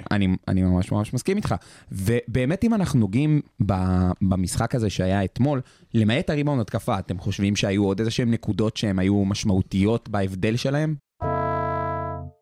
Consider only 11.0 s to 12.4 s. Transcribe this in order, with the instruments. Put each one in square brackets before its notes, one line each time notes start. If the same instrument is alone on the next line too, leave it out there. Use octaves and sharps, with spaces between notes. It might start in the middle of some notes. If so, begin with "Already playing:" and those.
[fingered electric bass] F2 C#3 B3 [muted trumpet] E4 [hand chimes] A4 D#5 F5